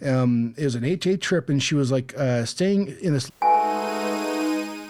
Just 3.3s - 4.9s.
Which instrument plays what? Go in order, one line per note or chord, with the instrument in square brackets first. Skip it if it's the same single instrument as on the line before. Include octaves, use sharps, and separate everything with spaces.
[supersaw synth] G#3 D#4 D#7 [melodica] A3 F#4 [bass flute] B4 [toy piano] G#5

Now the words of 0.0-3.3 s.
Um, it was an eight day trip, and she was like uh, staying in this